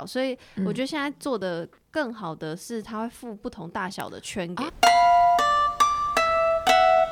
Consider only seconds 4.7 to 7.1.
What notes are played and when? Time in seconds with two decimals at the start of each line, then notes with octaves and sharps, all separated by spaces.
4.83 F5 B5
5.39 D5
5.80 D6
6.17 E5
6.67 E5 F#5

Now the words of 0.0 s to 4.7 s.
所以嗯我觉得现在做的更好的是，它会附不同大小的圈给你。